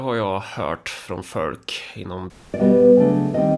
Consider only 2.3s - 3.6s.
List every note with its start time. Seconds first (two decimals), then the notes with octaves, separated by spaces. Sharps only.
2.54 D5
2.59 B2 G3 B3 D#5
2.97 C#3 F#3 A3 D4
3.34 D#3 G3 C4 D#5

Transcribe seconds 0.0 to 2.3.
har jag hört från folk inom